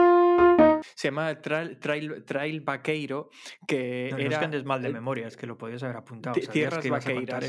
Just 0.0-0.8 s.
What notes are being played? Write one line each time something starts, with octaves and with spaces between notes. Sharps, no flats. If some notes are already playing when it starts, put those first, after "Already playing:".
Already playing: F4
F4
D#4